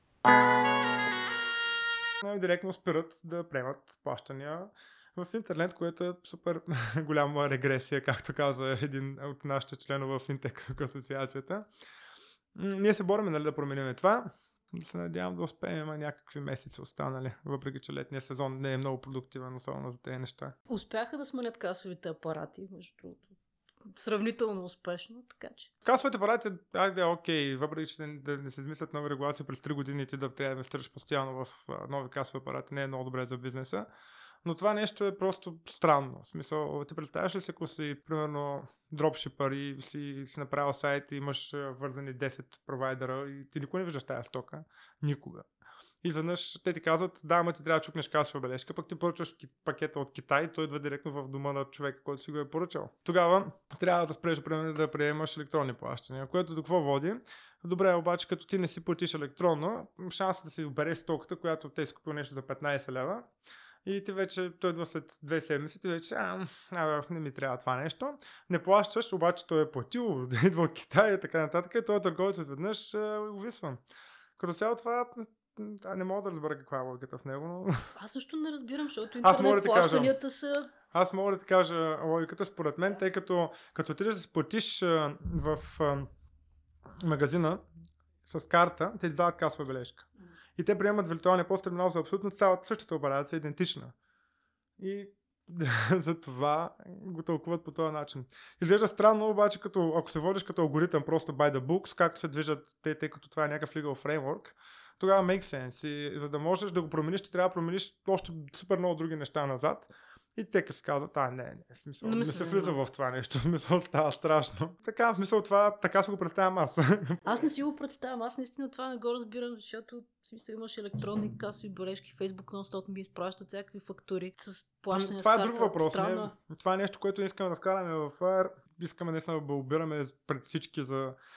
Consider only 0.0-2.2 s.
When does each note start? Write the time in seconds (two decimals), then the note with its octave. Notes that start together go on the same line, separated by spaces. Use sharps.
0.25 B2 G#3 B3 G#4
0.45 B4
0.64 C#5
0.83 A#4
0.98 G#4
1.12 F#4
1.28 A#4